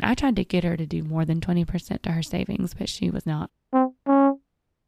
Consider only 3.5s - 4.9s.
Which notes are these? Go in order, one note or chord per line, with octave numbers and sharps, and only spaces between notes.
C4
C#4